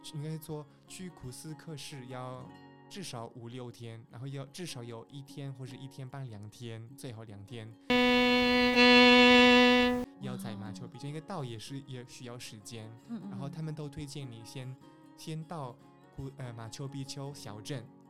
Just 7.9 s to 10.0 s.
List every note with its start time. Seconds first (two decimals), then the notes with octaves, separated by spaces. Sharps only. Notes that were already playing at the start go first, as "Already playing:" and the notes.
Already playing: B3
8.75 B3